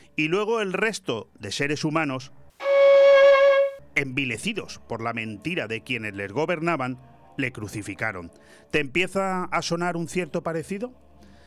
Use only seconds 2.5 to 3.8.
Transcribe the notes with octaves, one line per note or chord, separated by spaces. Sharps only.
C#5